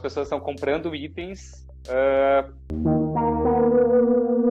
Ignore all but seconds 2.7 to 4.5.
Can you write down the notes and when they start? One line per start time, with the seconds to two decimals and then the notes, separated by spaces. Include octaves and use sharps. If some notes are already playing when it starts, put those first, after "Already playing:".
Already playing: D#2
2.85 D#3
3.15 A#3
3.44 B3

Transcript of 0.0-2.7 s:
pessoas estão comprando itens uh, ah,